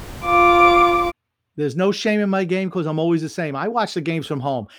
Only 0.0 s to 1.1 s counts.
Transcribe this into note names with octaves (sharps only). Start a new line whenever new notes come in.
F4 D6